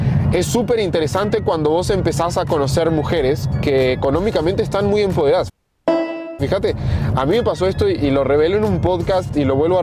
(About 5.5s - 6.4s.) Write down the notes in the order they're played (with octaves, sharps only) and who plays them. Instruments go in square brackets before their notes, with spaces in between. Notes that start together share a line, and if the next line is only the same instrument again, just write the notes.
[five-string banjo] E4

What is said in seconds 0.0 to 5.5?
es súper interesante cuando vos empezás a conocer mujeres que económicamente están muy empoderadas.